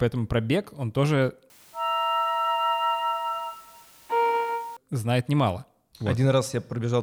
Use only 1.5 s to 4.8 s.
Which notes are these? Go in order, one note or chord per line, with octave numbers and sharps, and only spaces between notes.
E5 A#5 E6
A#4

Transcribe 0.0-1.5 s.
поэтому про бег он тоже